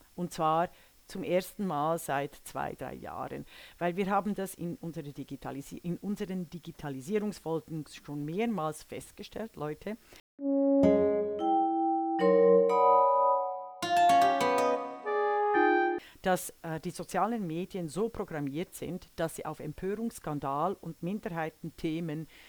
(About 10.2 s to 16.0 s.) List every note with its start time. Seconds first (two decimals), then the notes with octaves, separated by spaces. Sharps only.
10.41 C#4
10.83 G#3
11.39 E4 G5
12.19 F#3 D#4 A#4 C#5 C6
12.69 C#5 D5 F#5 G#5 B5 D#6
13.82 F4
13.96 A5
14.09 C#4
14.21 G4
14.41 B3
14.58 D#5
15.06 G#4 D5
15.54 D#4 F4 G5 A6